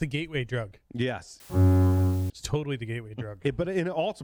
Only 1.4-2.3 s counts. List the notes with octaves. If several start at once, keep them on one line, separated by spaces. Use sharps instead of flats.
F#2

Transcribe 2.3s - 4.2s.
It's totally the gateway drug. it, but and also,